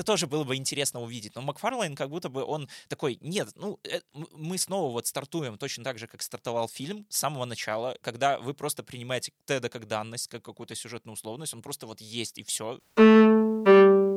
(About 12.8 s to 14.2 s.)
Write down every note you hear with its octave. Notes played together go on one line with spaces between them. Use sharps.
A3
G3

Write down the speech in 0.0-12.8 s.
тоже было бы интересно увидеть. Но Макфарлайн как будто бы он такой, нет, ну, э, мы снова вот стартуем точно так же, как стартовал фильм с самого начала, когда вы просто принимаете Теда как данность, как какую-то сюжетную условность, он просто вот есть, и все,